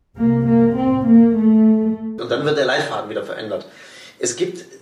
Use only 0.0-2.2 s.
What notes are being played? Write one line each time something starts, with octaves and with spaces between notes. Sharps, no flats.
C2 C3 A#3
A#3
C4
A#3
A3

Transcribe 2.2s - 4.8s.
Und dann wird der Leitfaden wieder verändert. Es gibt